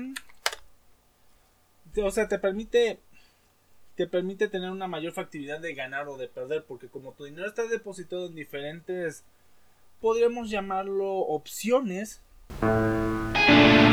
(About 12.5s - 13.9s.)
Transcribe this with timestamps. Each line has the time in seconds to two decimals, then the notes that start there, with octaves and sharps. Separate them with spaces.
12.62 A2
13.36 G#4
13.48 A#2 A3 D4